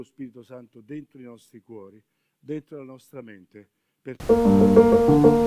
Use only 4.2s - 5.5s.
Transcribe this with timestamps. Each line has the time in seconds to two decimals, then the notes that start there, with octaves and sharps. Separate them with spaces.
4.29 A#3
4.45 G2
4.61 A#3
4.76 A#3
4.92 A#3
5.08 D3
5.24 A#3